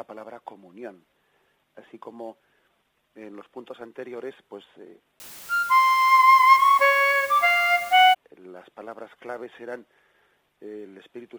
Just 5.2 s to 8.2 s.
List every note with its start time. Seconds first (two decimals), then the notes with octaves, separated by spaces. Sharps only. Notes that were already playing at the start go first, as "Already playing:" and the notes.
5.49 F6
5.69 C6
6.59 C#6
6.80 C#5
7.29 D6
7.42 F5
7.91 F#5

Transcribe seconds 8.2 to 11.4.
las palabras claves eran eh, el Espíritu